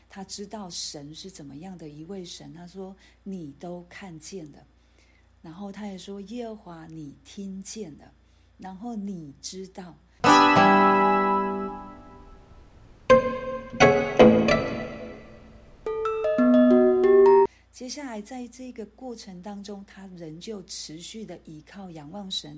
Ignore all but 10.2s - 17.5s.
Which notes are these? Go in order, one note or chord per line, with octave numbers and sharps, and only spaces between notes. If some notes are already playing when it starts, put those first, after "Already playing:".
B3 D4 G4 G#5 B5 E6
G3 E4
C5
G#4 C#5 E5 F#5
A1 E2
D5 E5
A4
E6
D#5
B3
D#5
F#4
G4
A#5